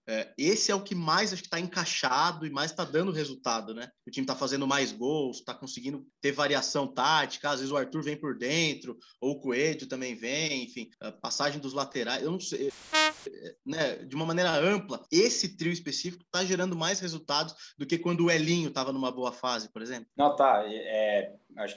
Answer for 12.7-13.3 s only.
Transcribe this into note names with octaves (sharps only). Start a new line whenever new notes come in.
D#4